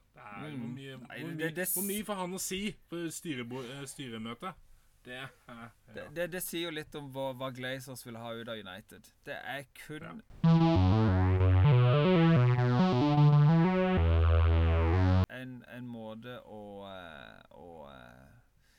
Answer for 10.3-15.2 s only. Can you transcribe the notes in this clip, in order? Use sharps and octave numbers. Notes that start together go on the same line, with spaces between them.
E3
E3
F#2
A2
F#2
F#2
D3
B2
D3
F#3
E3
B2
B2
F#3
B2
D3
D3
D3
E3
F#3
E2
F#2